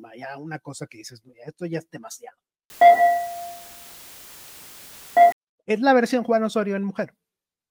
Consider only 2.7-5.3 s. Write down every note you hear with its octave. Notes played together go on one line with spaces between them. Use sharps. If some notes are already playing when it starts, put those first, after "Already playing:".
F5
F5